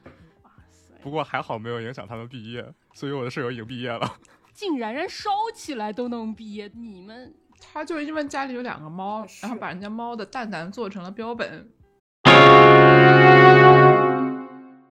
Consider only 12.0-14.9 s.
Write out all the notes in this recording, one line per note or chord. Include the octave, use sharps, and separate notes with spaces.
C#3 G#3 C4 F4 F#4 C#5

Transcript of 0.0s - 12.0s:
哇塞，不过还好没有影响他们毕业，所以我的室友已经毕业了。竟然人烧起来都能毕业，你们他就因为家里有两个猫，然后把人家猫的蛋蛋做成了标本，